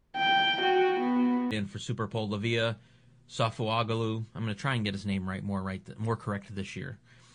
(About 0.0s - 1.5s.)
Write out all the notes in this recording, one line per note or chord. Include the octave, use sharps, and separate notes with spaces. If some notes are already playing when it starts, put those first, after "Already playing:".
G5
F#4
B3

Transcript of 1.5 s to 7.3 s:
in for Superpole Lavilla, Sofuoglu. I'm going to try and get his name right, more right, more correct this year.